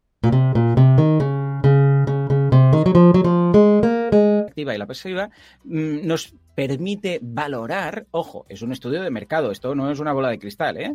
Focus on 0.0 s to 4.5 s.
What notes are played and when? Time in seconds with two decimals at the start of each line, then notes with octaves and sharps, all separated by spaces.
0.24 A#2
0.32 C3
0.55 A#2
0.77 C3
0.98 D#3
1.20 C#3
1.64 C#3
2.07 C#3
2.30 C#3
2.52 C3
2.73 D#3
2.86 F#3
2.95 F3
3.14 F#3
3.24 F3
3.54 G#3
3.83 A#3
4.12 G#3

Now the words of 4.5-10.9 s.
activa y la pasiva mm, nos permite valorar, ojo, es un estudio de mercado, esto no es una bola de cristal, ¿eh?